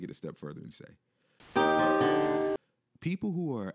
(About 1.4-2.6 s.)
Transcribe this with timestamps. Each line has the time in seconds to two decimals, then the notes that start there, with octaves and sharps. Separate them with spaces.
1.55 D#2 D#4 G4
1.79 F3
2.01 D3
2.22 D#2